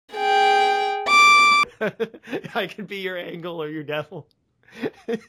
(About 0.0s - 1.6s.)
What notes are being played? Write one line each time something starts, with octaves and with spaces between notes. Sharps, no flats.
G#4 G5
D6